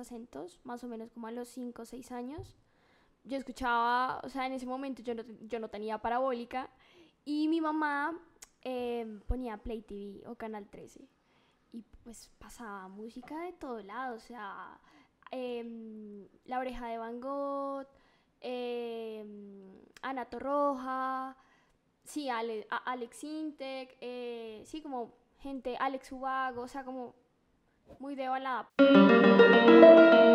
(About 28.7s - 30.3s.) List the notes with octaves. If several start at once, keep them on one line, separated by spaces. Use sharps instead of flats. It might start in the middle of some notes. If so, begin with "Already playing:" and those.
C#4
G3
A#3
G3
A#4
A#3
E4
E5
A#4
A#3